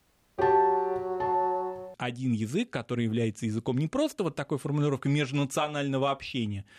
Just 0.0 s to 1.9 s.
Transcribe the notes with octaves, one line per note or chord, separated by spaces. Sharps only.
F#3 G4 A5
A5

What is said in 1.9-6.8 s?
один язык, который является языком не просто вот такой формулировкой межнационального общения.